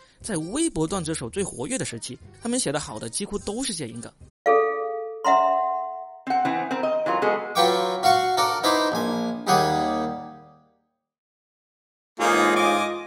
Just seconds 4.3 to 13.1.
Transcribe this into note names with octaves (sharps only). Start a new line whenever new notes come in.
G#4 A4 F5
E5 F#5 A#5 C6
C4 F#5
E3 B3 C4
C4 A#4
D#5
E3 F#3 F4 A#4
G#3 B3 F#4 G#4 A4
F#3 F4 B4 G5 C#6 D6
F#4 F5 F#5 C#6
A4 A#4 D5 F#5
D#4 E4 B4 C5 A#5 D6
A#1 G#5
D#2 G3 G#4 F#5 D#6
A1 G#2 A#3 D#4 F4 G#4
D#5 G#5 D6